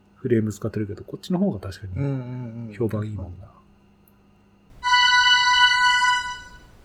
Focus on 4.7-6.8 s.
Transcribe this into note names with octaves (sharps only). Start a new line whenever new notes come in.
B5 F#6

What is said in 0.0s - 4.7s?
フレーム使ってるけど、こっちの方が確かに。評判いいもんな。